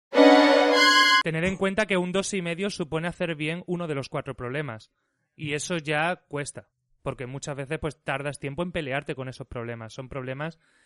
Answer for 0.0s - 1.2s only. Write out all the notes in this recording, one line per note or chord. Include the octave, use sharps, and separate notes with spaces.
C#4 D4 B4 C#5 D#5 F#5
C6 F#6 G#6